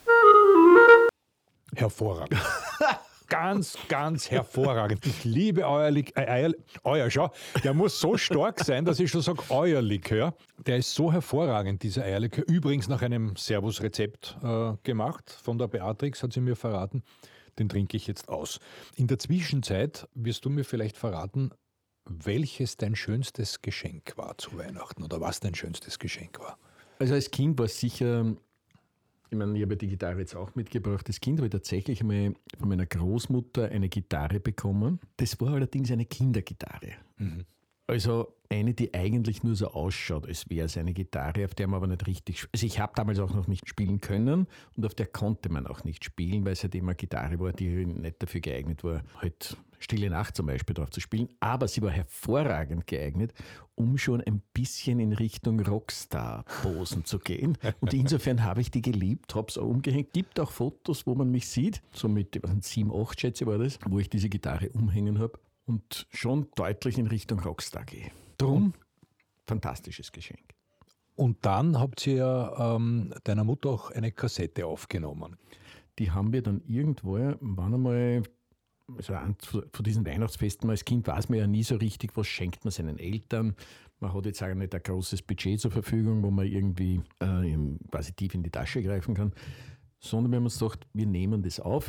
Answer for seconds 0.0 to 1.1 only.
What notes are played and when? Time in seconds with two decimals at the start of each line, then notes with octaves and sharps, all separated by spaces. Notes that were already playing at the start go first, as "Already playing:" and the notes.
0.08 A#4
0.23 G#4
0.34 G#4
0.44 G4
0.55 E4
0.65 F4
0.76 A#4
0.88 A#4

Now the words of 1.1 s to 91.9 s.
Hervorragend. ganz, ganz hervorragend. Ich liebe euer, Lik äh, Eier, euer, schau, der muss so stark sein, dass ich schon sage, euer Likör. Der ist so hervorragend, dieser Eierlikör. Übrigens nach einem Servus-Rezept äh, gemacht von der Beatrix, hat sie mir verraten. Den trinke ich jetzt aus. In der Zwischenzeit wirst du mir vielleicht verraten, welches dein schönstes Geschenk war zu Weihnachten oder was dein schönstes Geschenk war. Also als Kind war es sicher, ich meine, ich habe die Gitarre jetzt auch mitgebracht. Als Kind habe ich tatsächlich einmal von meiner Großmutter eine Gitarre bekommen. Das war allerdings eine Kindergitarre. Also eine, die eigentlich nur so ausschaut, als wäre es eine Gitarre, auf der man aber nicht richtig. Also ich habe damals auch noch nicht spielen können und auf der konnte man auch nicht spielen, weil es halt immer Gitarre war, die nicht dafür geeignet war, halt Stille Nacht zum Beispiel drauf zu spielen. Aber sie war hervorragend geeignet, um schon ein bisschen in Richtung Rockstar-Posen zu gehen. Und insofern habe ich die geliebt, habe es auch umgehängt. Gibt auch Fotos, wo man mich sieht, so mit 7, 8 schätze war das, wo ich diese Gitarre umhängen habe und schon deutlich in Richtung Rockstar gehe. Drum, fantastisches Geschenk. Und dann habt ihr ähm, deiner Mutter auch eine Kassette aufgenommen. Die haben wir dann irgendwo, waren einmal, also an- von diesen Weihnachtsfesten als Kind weiß man ja nie so richtig, was schenkt man seinen Eltern. Man hat jetzt auch nicht ein großes Budget zur Verfügung, wo man irgendwie äh, quasi tief in die Tasche greifen kann. Sondern wir haben uns gedacht, wir nehmen das auf.